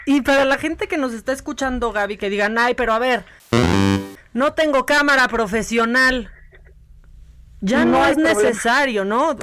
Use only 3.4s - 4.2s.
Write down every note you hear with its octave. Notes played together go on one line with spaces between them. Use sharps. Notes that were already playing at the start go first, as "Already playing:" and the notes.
A#2
B2
E2
F2
G2